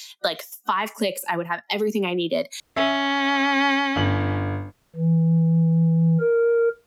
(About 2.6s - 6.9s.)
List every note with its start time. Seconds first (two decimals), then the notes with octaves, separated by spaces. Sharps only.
2.76 C#4 E5
3.96 G1 F#7
4.96 E3
6.20 A#4